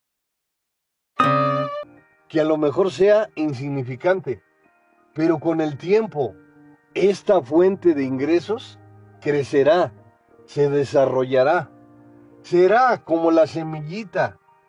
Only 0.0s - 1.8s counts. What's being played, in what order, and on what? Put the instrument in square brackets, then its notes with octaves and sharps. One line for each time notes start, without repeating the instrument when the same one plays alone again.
[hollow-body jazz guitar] C#3 C4 [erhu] D5 [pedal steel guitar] D#6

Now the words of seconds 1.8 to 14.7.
que a lo mejor sea insignificante, pero con el tiempo esta fuente de ingresos crecerá, se desarrollará, será como la semillita